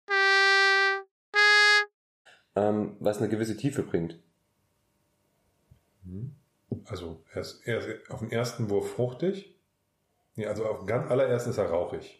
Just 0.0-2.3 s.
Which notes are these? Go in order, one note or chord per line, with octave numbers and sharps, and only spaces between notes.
G4
G#4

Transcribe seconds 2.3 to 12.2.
ähm, was eine gewisse Tiefe bringt. Also er ist, er ist auf den ersten Wurf fruchtig. Nee, also auf den ganz allerersten ist er rauchig.